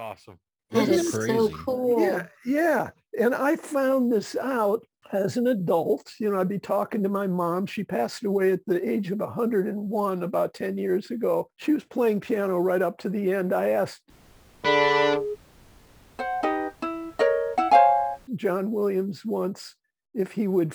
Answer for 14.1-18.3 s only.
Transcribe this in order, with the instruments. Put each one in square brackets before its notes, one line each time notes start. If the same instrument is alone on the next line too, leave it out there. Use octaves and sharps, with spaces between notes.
[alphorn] D3 [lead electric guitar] D4 [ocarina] G#4 [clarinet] B5
[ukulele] C5 F#5
D#4 G4 B4 D#5
E4
A#4 C#5 D#5
E4 F#5
C5 C#5 F5 G#5